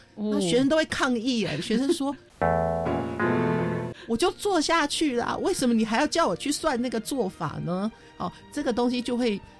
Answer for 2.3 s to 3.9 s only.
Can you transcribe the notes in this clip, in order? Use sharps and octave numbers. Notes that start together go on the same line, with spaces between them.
E2 A3
F1 A#2 C#4
F2 G#2 B2 E3 F3 G#3 A3
F2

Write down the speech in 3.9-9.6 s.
我就坐下去啦，为什么你还要叫我去算那个做法呢？哦，这个东西就会。